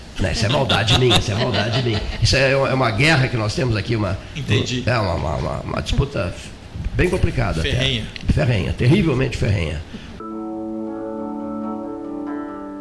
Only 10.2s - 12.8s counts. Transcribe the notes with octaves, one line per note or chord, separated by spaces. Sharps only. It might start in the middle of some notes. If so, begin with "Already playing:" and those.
Already playing: A2 E4
F#3 A3
A2
F#3 A3
C#4
A2 D4
F#3 A3
A2
F#3 A3
D3
G3
D3 E4
G3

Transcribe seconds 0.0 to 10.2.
Não, isso é maldade minha, isso é maldade minha. Isso é uma, é uma guerra que nós temos aqui, uma, Entendi. É uma, uma, uma disputa bem complicada. Ferrenha. Até. Ferrenha, terrivelmente ferrenha.